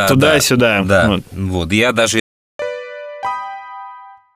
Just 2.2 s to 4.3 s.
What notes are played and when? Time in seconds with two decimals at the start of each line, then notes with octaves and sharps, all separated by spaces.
2.59 B4 D5
3.23 G5 B5 D#6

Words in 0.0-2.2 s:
да, туда-сюда. Да, Вот. вот. Я даже